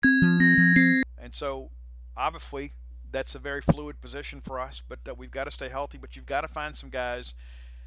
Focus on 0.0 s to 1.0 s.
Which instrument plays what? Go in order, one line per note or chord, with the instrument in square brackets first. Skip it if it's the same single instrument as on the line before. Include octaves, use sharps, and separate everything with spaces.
[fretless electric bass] C4 [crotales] G#6
[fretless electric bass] F3
[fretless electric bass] C4 [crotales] A#6
[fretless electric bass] F3
[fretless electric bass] C4 [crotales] C7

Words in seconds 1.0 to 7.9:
And so, obviously, that's a very fluid position for us, but uh, we've got to stay healthy. But you've got to find some guys